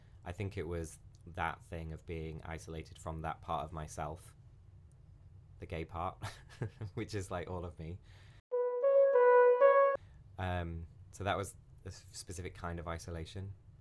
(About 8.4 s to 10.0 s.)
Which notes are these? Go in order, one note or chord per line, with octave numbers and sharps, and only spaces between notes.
B4
C#5
B4
C#5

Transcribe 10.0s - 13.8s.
Um, so that was a s- specific kind of isolation.